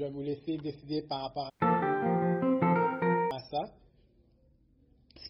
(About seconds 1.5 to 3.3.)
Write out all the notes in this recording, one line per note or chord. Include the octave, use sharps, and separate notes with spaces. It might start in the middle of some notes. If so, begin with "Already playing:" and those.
F3 A#3 A4
D3 G4
F3 A#3
F3
C4
F3 A4
A#4
C4
F3 A#4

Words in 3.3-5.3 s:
à ça. Ce